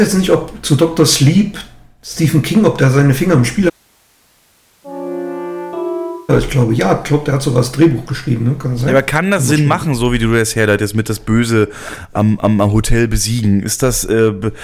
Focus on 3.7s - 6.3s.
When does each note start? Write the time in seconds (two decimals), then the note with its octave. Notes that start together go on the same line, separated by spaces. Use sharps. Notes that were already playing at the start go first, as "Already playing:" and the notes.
4.85 F3 C#4 D4
5.73 E4 F4 G4 D6